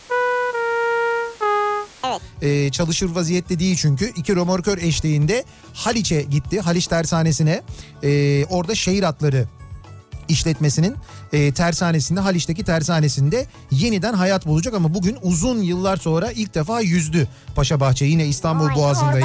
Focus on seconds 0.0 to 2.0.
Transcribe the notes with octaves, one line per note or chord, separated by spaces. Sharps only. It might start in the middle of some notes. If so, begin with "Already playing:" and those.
B4
A#4
G#4